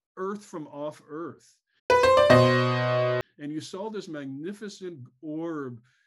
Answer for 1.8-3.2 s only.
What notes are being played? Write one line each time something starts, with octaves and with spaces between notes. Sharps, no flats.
B4
C5
D5
B2 C5 D#5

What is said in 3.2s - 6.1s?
And you saw this magnificent orb